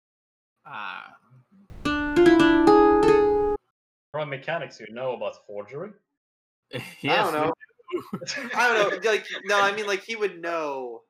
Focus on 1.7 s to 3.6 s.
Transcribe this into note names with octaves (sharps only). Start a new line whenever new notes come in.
D4
F4
E4
D4
G#4
A4
G#4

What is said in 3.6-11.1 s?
From mechanics you know about forgery. yes. I don't know. do. I don't know. Like no, I mean like he would know.